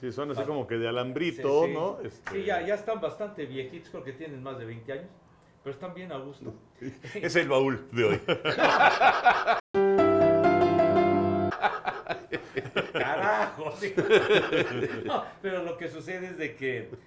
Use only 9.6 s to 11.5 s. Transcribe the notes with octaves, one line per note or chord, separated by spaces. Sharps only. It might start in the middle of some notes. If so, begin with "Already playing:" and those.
G3 G4
G2 E4 E5
E3 E4 E5
G2 F4 F5
F4 F5
E3
E4 E5
G3
F4 F5
G2